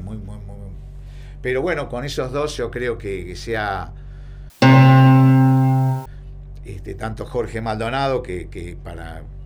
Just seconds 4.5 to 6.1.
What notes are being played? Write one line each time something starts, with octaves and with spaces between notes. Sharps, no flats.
C3